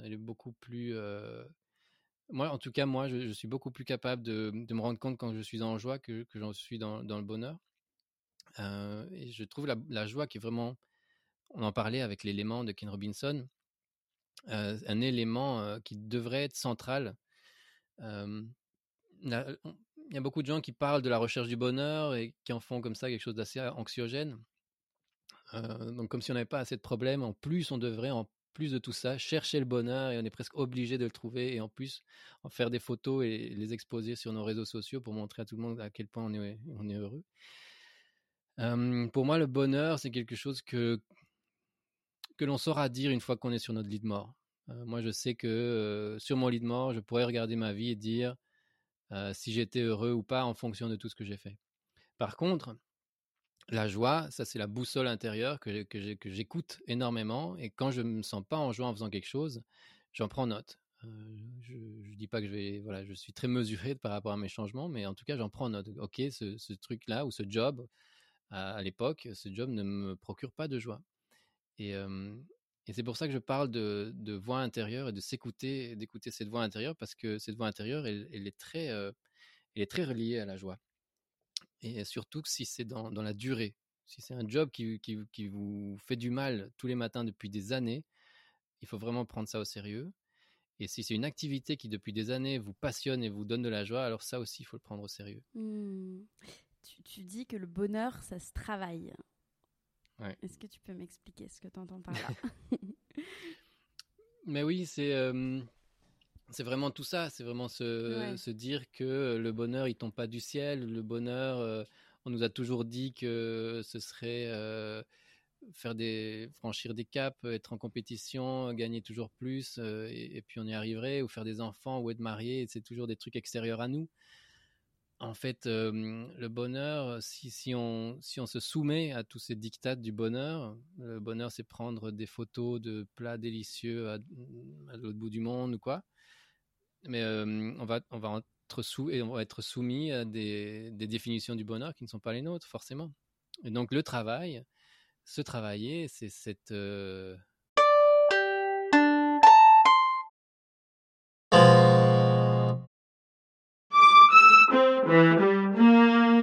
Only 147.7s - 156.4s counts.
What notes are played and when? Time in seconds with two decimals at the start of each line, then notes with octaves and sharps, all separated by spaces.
147.77 D5
148.31 G4
148.93 D4
149.43 A5 A#5
149.85 C6
151.52 B2 F3 G#3
153.95 D6
154.32 E6
154.71 C4
155.06 E3
155.39 G3
155.75 A#3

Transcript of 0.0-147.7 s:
Elle est beaucoup plus. Moi, en tout cas, moi, je, suis beaucoup plus capable de, me rendre compte quand je suis en joie que, que j'en suis dans le bonheur. Euh, et je trouve la, joie qui est vraiment, on en parlait avec l'élément de Ken Robinson, euh, un élément euh, qui devrait être central. Il y a beaucoup de gens qui parlent de la recherche du bonheur et qui en font comme ça quelque chose d'assez anxiogène. Donc comme si on n'avait pas assez de problèmes, en plus on devrait en plus de tout ça chercher le bonheur et on est presque obligé de le trouver et en plus en faire des photos et les exposer sur nos réseaux sociaux pour montrer à tout le monde à quel point on est heureux. Euh, pour moi, le bonheur, c'est quelque chose que que l'on saura dire une fois qu'on est sur notre lit de mort. Euh, moi, je sais que euh, sur mon lit de mort, je pourrais regarder ma vie et dire si j'étais heureux ou pas en fonction de tout ce que j'ai fait. Par contre, la joie, ça c'est la boussole intérieure que, que j'écoute énormément et quand je me sens pas en joie en faisant quelque chose, j'en prends note. Je, je dis pas que je vais, voilà, je suis très mesuré par rapport à mes changements, mais en tout cas j'en prends note. Ok, ce truc-là ou ce job, à, l'époque, ce job ne me procure pas de joie. Et, c'est pour ça que je parle de, voix intérieure et de s'écouter, d'écouter cette voix intérieure, parce que cette voix intérieure, elle, est très, elle est très reliée à la joie. Et surtout si c'est dans, la durée, si c'est un job qui vous fait du mal tous les matins depuis des années, il faut vraiment prendre ça au sérieux. Et si c'est une activité qui depuis des années vous passionne et vous donne de la joie, alors ça aussi, il faut le prendre au sérieux. Mmh. Tu, tu, dis que le bonheur, ça se travaille. Ouais. Est-ce que tu peux m'expliquer ce que tu entends par là Mais oui, c'est euh, c'est vraiment tout ça. C'est vraiment se, ouais. se, dire que le bonheur, il tombe pas du ciel. Le bonheur, euh, on nous a toujours dit que ce serait euh, faire des franchir des caps, être en compétition, gagner toujours plus, et, et, puis on y arriverait, ou faire des enfants, ou être marié. C'est toujours des trucs extérieurs à nous en fait, euh, le bonheur, si, on, se soumet à tous ces dictats du bonheur, le bonheur, c'est prendre des photos de plats délicieux à, l'autre bout du monde ou quoi. Mais euh, on, va, être soumis à des, des, définitions du bonheur qui ne sont pas les nôtres, forcément. Et donc, le travail, se travailler, c'est cette, euh,